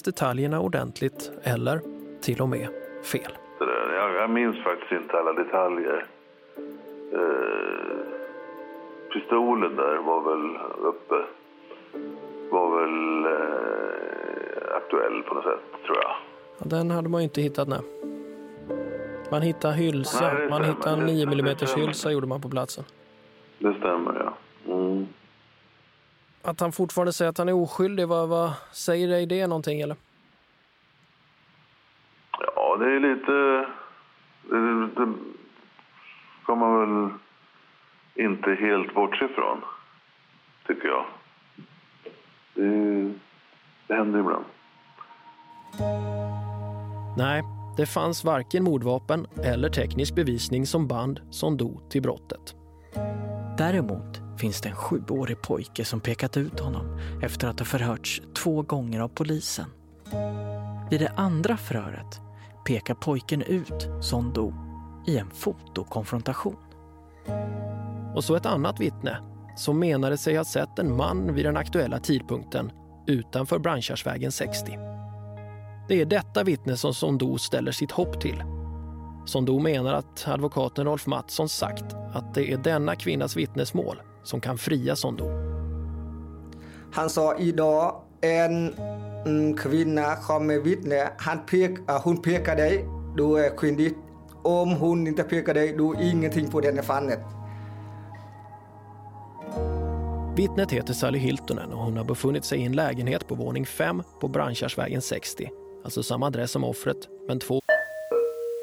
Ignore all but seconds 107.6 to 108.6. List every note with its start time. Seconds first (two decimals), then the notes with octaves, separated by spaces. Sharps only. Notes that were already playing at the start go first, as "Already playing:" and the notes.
107.69 D#5
108.12 A#4